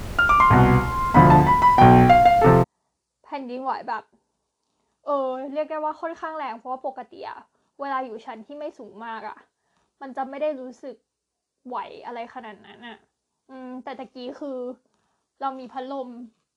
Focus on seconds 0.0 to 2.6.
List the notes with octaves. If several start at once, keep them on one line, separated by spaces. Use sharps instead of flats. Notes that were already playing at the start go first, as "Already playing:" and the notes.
F6
D6
C6
C2 B2
E1 D2 D3 F3 B5
A5
B5
B5
B1 B2 G5
F5
F5
C3 F3 A4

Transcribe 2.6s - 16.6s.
แผ่นดินไหวแบบเออ เรียกได้ว่าค่อนข้างแรงเพราะว่าปกติอะเวลาอยู่ชั้นที่ไม่สูงมากอะมันจะไม่ได้รู้สึกไหวอะไรขนาดนั้นอะอืม แต่ตะกี้คือเรามีพัดลม